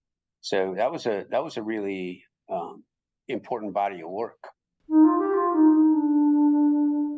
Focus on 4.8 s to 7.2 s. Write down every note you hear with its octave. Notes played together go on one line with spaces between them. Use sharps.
D#4
F4
G4
F4
D#4
D#4
D4